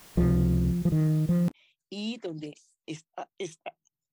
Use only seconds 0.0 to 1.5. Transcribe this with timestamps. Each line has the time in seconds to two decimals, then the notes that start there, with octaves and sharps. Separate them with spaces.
0.17 C#2 C3 F3
0.85 F3
0.92 D#3
1.29 F3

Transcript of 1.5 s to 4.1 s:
y donde está, está